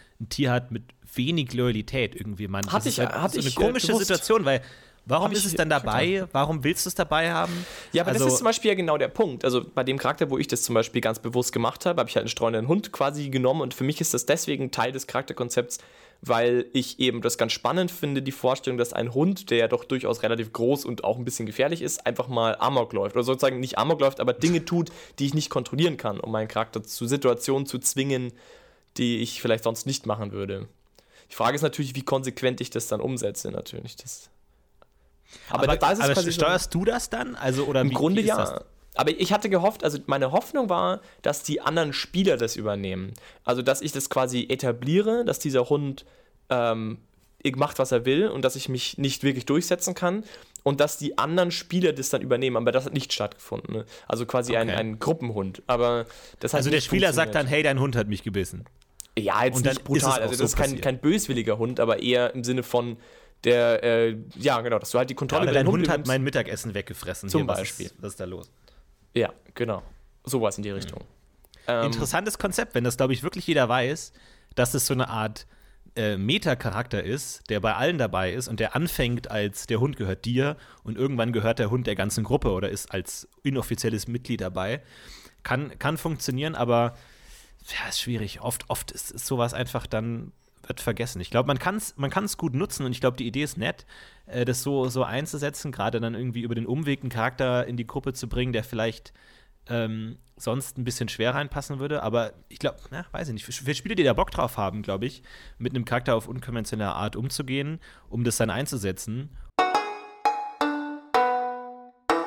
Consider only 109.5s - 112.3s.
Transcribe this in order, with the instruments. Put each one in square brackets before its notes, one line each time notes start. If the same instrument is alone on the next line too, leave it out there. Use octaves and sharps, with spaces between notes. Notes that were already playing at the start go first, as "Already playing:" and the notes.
[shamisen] F#4
G#4
G#5
D4
B3
E3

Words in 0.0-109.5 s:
ein Tier hat mit wenig Loyalität irgendwie. Man, hatte ich, halt hatte so eine komische gewusst. Situation, weil Warum ist es dann dabei? Verstanden. Warum willst du es dabei haben? Ja, aber also, das ist zum Beispiel ja genau der Punkt. Also bei dem Charakter, wo ich das zum Beispiel ganz bewusst gemacht habe, habe ich halt einen streunenden Hund quasi genommen und für mich ist das deswegen Teil des Charakterkonzepts, weil ich eben das ganz spannend finde, die Vorstellung, dass ein Hund, der ja doch durchaus relativ groß und auch ein bisschen gefährlich ist, einfach mal Amok läuft. Oder sozusagen nicht Amok läuft, aber Dinge tut, die ich nicht kontrollieren kann, um meinen Charakter zu Situationen zu zwingen, die ich vielleicht sonst nicht machen würde. Die Frage ist natürlich, wie konsequent ich das dann umsetze, natürlich. Das aber, aber, da ist es aber steuerst so, du das dann? Also, oder Im wie, Grunde wie ja. Das? Aber ich hatte gehofft, also meine Hoffnung war, dass die anderen Spieler das übernehmen. Also, dass ich das quasi etabliere, dass dieser Hund ähm, macht, was er will und dass ich mich nicht wirklich durchsetzen kann und dass die anderen Spieler das dann übernehmen. Aber das hat nicht stattgefunden. Ne? Also quasi okay. ein, ein Gruppenhund. Aber das also der Spieler sagt dann, hey, dein Hund hat mich gebissen. Ja, jetzt und nicht brutal. also das so ist kein, kein böswilliger Hund, aber eher im Sinne von, der, äh, ja, genau, dass du halt die Kontrolle ja, dein Hund hat mein Mittagessen weggefressen. Zum Hier, Beispiel. Was ist, was ist, da los? Ja, genau. Sowas in die Richtung. Mhm. Ähm, Interessantes Konzept, wenn das, glaube ich, wirklich jeder weiß, dass es so eine Art äh, Meta-Charakter ist, der bei allen dabei ist und der anfängt als der Hund gehört dir und irgendwann gehört der Hund der ganzen Gruppe oder ist als inoffizielles Mitglied dabei, kann, kann funktionieren, aber ja, ist schwierig. Oft, oft ist, ist sowas einfach dann wird vergessen. Ich glaube, man kann es man kann's gut nutzen und ich glaube, die Idee ist nett, äh, das so, so einzusetzen, gerade dann irgendwie über den Umweg einen Charakter in die Gruppe zu bringen, der vielleicht ähm, sonst ein bisschen schwer reinpassen würde. Aber ich glaube, weiß ich nicht, für Spieler, die da Bock drauf haben, glaube ich, mit einem Charakter auf unkonventionelle Art umzugehen, um das dann einzusetzen.